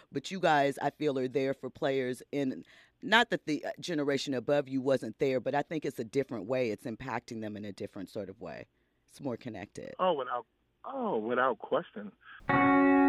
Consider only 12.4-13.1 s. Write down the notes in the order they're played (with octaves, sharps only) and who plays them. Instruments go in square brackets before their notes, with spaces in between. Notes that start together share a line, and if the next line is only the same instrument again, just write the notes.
[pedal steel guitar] C#4 F#4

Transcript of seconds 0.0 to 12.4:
But you guys, I feel, are there for players in. Not that the uh, generation above you wasn't there, but I think it's a different way. It's impacting them in a different sort of way. It's more connected. Oh, without oh, without question.